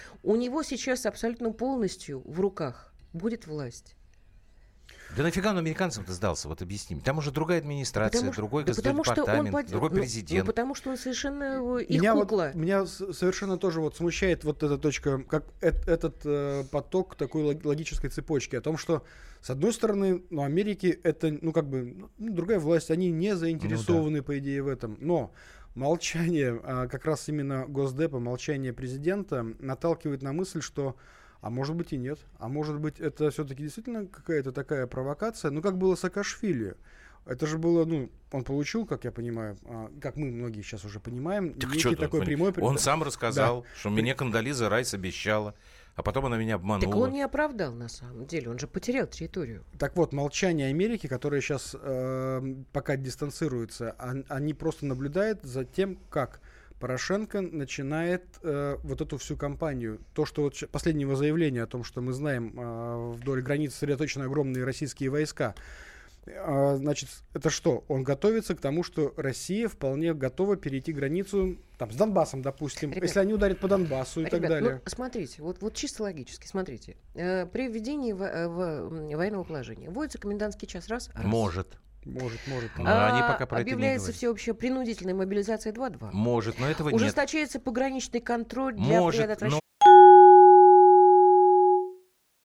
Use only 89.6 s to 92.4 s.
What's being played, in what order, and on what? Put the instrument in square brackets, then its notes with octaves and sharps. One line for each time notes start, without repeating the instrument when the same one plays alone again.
[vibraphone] F#4 G#5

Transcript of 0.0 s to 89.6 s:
У него сейчас абсолютно полностью в руках будет власть. Да нафига он американцам-то сдался, вот объясни мне. Там уже другая администрация, Потому другой да потому что он госдепартамент, под- другой ну, ну, президент. потому что он совершенно э, их меня вот- кукла. меня с- совершенно тоже вот смущает вот эта точка, как эт- этот э, поток такой лог- логической цепочки о том, что с одной стороны, ну, Америки это, ну, как бы, ну, другая власть, они не заинтересованы, по идее, в этом. Но молчание, а, как раз именно Госдепа, молчание президента наталкивает на мысль, что а может быть и нет. А может быть это все-таки действительно какая-то такая провокация. Ну, как было Саакашвили. Это же было, ну, он получил, как я понимаю, а, как мы многие сейчас уже понимаем, Так некий такой он- прямой... Он сам рассказал, что мне Кондолиза Райс обещала, а потом она меня обманула. Так он не оправдал на самом деле, он же потерял территорию. Так вот, молчание Америки, которое сейчас пока дистанцируется, он- они просто наблюдают за тем, как Порошенко начинает э, вот эту всю кампанию. То, что вот ща- последнее его заявление о том, что мы знаем, э, вдоль границы сосредоточены огромные российские войска. А, значит, это что? Он готовится к тому, что Россия вполне готова перейти границу там, с Донбассом, допустим, Ребят, если они ударят по Донбассу и так Ребят, далее. ну, смотрите, вот, вот чисто логически, смотрите. Э, при введении во- э, в- м, военного положения вводится комендантский час раз. раз. Может, Может, может. Но А, они пока про это не объявляется всеобщая принудительная мобилизация 2-2. может, но этого нет. Ужесточается пограничный контроль для Может, предотвращения.